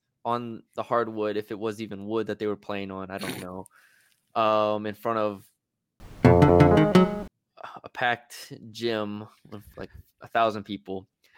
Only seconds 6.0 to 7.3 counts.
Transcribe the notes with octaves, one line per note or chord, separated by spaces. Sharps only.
F2 B2
D3
F2
D3
G#3
D#3
F#3 G#3